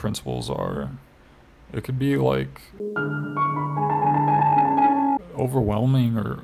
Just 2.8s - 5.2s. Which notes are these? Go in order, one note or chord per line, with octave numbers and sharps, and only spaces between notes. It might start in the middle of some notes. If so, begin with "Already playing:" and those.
Already playing: G#3
D3 F6
D3
C#6
D3
B5
G#3 G#5
A5
D3 G#5
A5
G#3 G#5
A5
C#4 G#5
A5
G#5
C#4